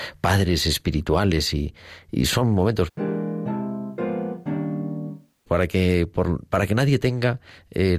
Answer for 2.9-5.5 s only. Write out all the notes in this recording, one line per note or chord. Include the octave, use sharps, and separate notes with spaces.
E3 G#3 A#3 D4 G4
C3 G#3 E4 A5
F3 G#3 A#3 B3 F4 C5
D#3 G3 A#3 C#4 D4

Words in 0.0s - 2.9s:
padres espirituales y, y son momentos